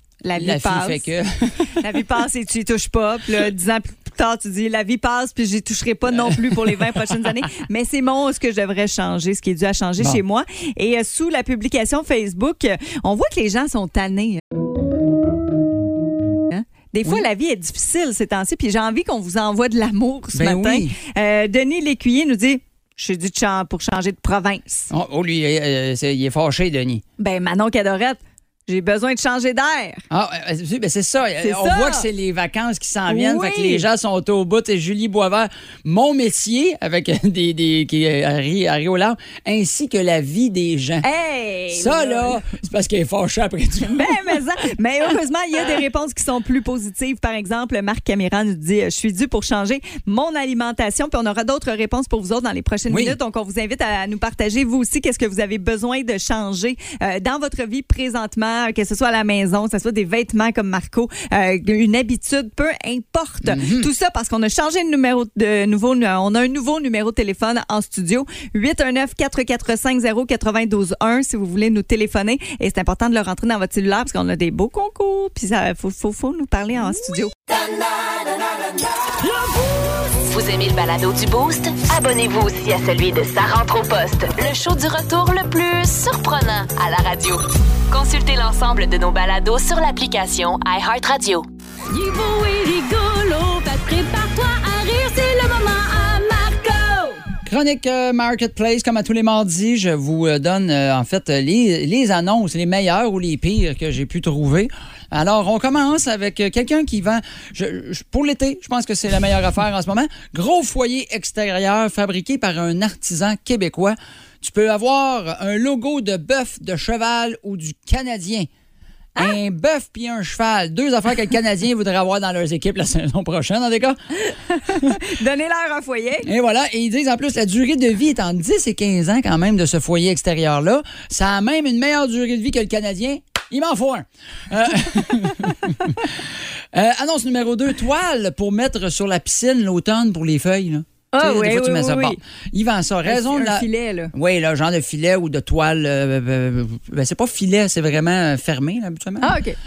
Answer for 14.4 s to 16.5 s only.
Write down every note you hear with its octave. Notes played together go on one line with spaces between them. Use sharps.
E3 B3
E2 C#4
D#4
D#3
D#4
E2 E4
D#3 D#4
G#2
E3
G#2